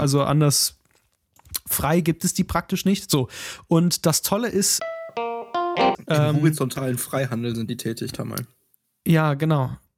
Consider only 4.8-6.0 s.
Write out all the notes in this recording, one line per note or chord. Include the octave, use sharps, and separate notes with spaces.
E5
A#3
F4
F3 G3 A#3 C4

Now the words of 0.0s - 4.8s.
also anders frei gibt es die praktisch nicht. So. Und das Tolle ist.